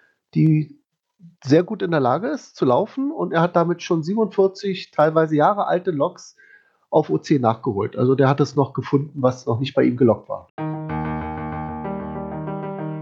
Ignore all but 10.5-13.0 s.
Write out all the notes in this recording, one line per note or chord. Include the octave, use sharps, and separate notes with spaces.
D#3
D#3
D#2
D#2
D#2
D#2
D#2
D#2
G3
D#2
G3
D#3
G3
G3
D#3